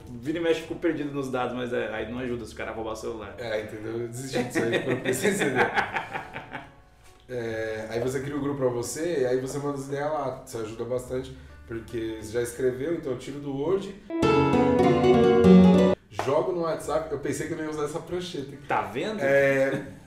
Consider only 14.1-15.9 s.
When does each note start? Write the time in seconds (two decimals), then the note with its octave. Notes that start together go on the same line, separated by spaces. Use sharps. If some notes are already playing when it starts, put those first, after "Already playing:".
Already playing: E4
14.22 C#3 A4
14.53 B3
14.79 F#4
14.83 D3 F4
15.03 F#4
15.14 A#3
15.24 F#4
15.44 F#3 G4
15.64 G#4
15.74 D4 B4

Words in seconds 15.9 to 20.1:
jogo no WhatsApp. Eu pensei que eu não ia usar essa prancheta. Tá vendo? É,